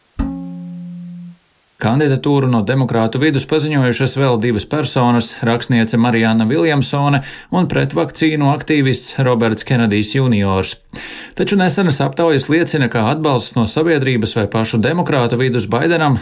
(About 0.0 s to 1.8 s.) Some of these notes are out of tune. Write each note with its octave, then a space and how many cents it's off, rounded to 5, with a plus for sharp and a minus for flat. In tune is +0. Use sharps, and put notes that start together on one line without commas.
F3 +0 C#4 -35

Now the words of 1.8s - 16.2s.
kandidatūru no demokrātu vidus paziņojušas vēl divas personas- rakstniece Marijāna Viljamsone un pretvakcīnu aktīvists Roberts Kenedijs juniors. Taču nesenas aptaujas liecina, ka atbalsts no sabiedrības vai pašu demokrātu vidus Baidenam